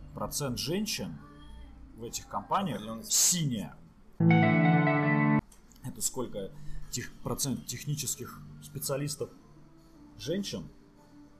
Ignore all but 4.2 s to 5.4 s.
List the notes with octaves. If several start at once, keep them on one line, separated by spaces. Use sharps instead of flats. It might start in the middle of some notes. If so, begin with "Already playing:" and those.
Already playing: A2 E3
F#5
D3 E5
F#5
D3
E5
A3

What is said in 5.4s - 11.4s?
Это сколько тех, процент технических специалистов женщин,